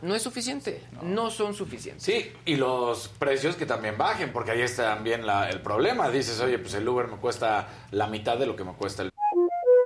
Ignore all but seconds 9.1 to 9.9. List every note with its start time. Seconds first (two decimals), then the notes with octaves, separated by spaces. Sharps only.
9.19 G#5
9.34 F4
9.49 F5
9.64 B4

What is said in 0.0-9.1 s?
No es suficiente, no, son suficientes. Sí, y los precios que también bajen, porque ahí está también la- el problema. Dices, oye, pues el Uber me cuesta la mitad de lo que me cuesta el